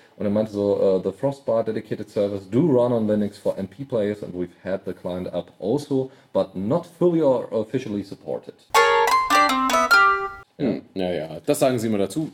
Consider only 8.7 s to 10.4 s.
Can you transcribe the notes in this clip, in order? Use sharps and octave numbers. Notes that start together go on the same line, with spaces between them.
G#4 A#4 C#5 A5
B5 C6
D4 G4 D5
C4
B3 E5
G4 F6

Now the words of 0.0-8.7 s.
Und er meinte so, uh, the Frostbite dedicated servers do run on Linux for MP players and we've had the client up also, but not fully or officially supported.